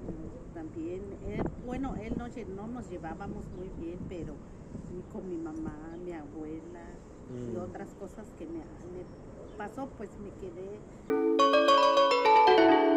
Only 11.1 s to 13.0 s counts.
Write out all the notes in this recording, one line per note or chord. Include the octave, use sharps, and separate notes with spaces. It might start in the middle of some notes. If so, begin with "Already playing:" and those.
Already playing: C#4 E4 A4
C#5 C#6
D5 D6
C#5 C#6
B5
C#5 C#6
C#5 C#6
B4 B5
A4 A5
A4 A5
F#4 F#5
E4 E5
D4 G#4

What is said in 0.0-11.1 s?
También, él- bueno, él no, no nos llevábamos muy bien, pero con mi mamá, mi abuela y Mm. otras cosas que me, me pasó, pues me quedé